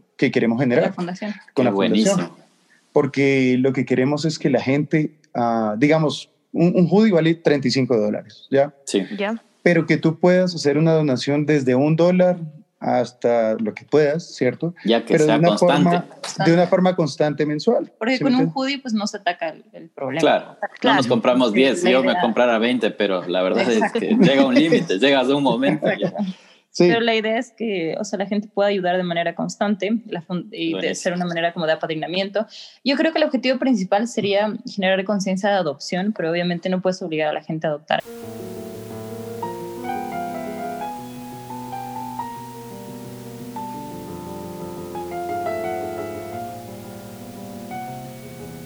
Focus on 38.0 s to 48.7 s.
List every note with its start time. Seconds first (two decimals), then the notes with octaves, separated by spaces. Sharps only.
38.05 A#3
38.22 A2
38.39 F#3
38.56 A2
38.74 A2
38.90 A2
39.08 A#3
39.25 A#3
39.42 F3 A#5
39.60 F3
39.77 B3
39.84 F#5
39.89 G5
39.94 G#3
40.12 F3 F5
40.29 B3
40.34 E5
40.46 G#3
40.58 F5
40.63 G#3
40.80 B3 G#5
40.98 B2
41.15 B2
41.32 B2
41.50 B3 A5
41.67 B2
41.72 G5
41.84 B3
41.96 A5
42.01 B3
42.19 A#3 A#5
42.36 B2
42.53 A#3
42.70 G3
42.88 B2
43.04 B2
43.22 A#3
43.40 B2
43.56 G3 A5
43.74 D3
43.91 F2
44.08 F2
44.25 G3
44.43 F2
44.60 F2
44.77 F2
44.95 F3 G#5
45.11 F3 F5
45.29 G#2 F5
45.46 A3 E5
45.64 F3 F#5
45.81 G#2
45.98 G#2 E5
46.15 G#2
46.32 A#2 F5
46.49 A#2
46.67 G3
46.84 G3
47.01 A#2
47.19 B3
47.36 G3
47.53 A#2
47.70 C3 F#5
47.87 C3
48.04 C3
48.22 E2
48.39 E2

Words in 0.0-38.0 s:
que queremos generar la fundación. con Qué la buenísimo. fundación. Porque lo que queremos es que la gente, uh, digamos, un, un hoodie vale 35 dólares, ¿ya? Sí. ¿Ya? Pero que tú puedas hacer una donación desde un dólar hasta lo que puedas, ¿cierto? Ya que Pero sea de una constante. Forma, de una forma constante mensual. Porque ¿sí con un hoodie pues no se ataca el, el problema. Claro. claro. no nos compramos 10, yo me comprara 20, pero la verdad Exacto. es que llega un límite, llegas a un momento. Sí. Pero la idea es que, o sea, la gente pueda ayudar de manera constante la y de ser una manera como de apadrinamiento. Yo creo que el objetivo principal sería generar conciencia de adopción, pero obviamente no puedes obligar a la gente a adoptar.